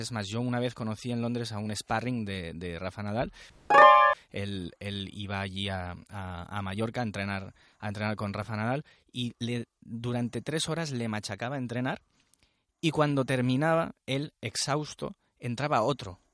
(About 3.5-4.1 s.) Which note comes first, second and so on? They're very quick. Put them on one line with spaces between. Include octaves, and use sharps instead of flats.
G#5 C#5 D5 C6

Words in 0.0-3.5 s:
Es más, yo una vez conocí en Londres a un sparring de, Rafa Nadal.